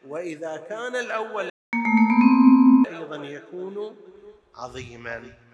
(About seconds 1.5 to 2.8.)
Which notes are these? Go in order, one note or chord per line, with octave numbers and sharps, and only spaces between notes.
A#3
A3
A#3
B3
C4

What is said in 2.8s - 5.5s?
أيضا يكون عظيما.